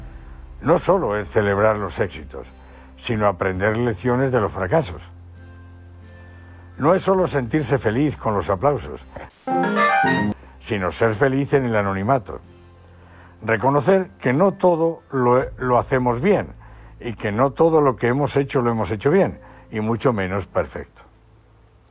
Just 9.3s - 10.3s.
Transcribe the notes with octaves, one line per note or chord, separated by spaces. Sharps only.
F3 C4
G#3 A#4 G#6
D5 E5 D#6 G#6 A6 C7
G5 G#5 F#6
F2 C3 A#5 A#6
G#2